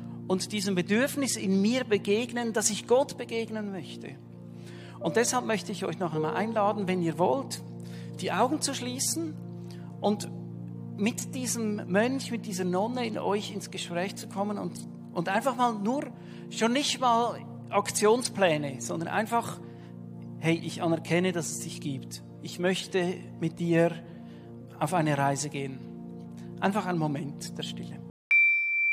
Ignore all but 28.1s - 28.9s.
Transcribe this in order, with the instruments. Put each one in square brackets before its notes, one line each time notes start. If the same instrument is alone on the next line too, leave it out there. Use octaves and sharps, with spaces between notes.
[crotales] D7